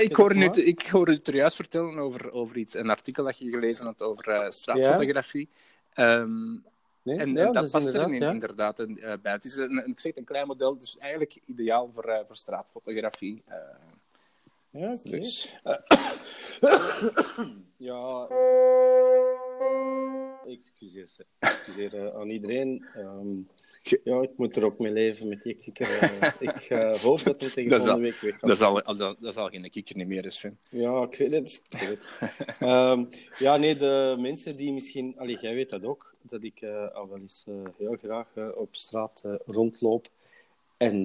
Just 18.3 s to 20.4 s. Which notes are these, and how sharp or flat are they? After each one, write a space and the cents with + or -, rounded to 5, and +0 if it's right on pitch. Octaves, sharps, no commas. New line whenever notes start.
C4 -45
C4 +20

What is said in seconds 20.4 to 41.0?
excuseer, excuseer aan iedereen. Ehm, ja, ik moet er ook mee leven met die kikker. eh. ik eh, hoop dat we tegen Dat volgende week weer gaan. dat, is al, als dat, dat is al geen kikker niet meer, is Sven. Ja, ik weet het. Ik weet het. Ehm, ja, nee, de mensen die misschien... Allee, jij weet dat ook, dat ik eh, al wel eens heel graag op straat rondloop en